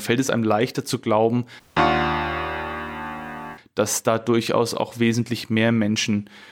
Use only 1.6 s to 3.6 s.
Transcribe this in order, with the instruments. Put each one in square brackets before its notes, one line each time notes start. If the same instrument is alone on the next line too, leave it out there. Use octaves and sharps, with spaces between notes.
[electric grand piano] D#2 D4 F4 F5 F#5 C#6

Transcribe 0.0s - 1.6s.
fällt es einem leichter zu glauben,